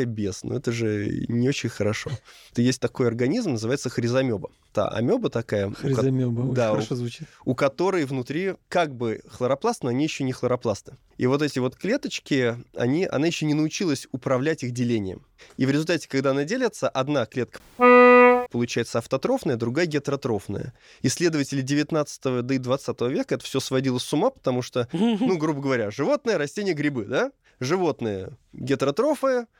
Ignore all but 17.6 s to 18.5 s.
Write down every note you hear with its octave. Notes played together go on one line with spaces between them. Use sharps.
B3